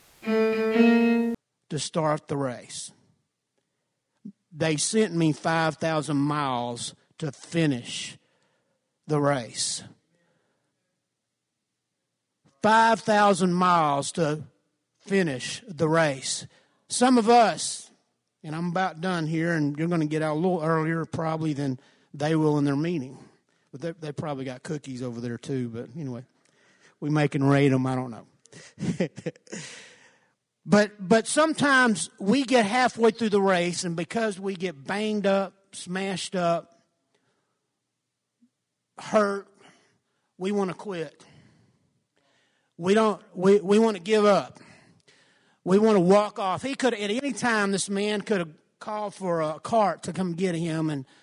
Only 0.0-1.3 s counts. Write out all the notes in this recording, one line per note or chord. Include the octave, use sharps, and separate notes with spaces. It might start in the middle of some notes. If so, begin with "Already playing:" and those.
A3
A#3